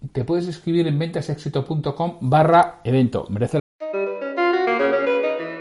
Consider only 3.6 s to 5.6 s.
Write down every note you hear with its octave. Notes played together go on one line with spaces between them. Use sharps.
D#4
G3
B4
C#4
F4
F#4
A#3
C#3
C#4
B4
D#4
E3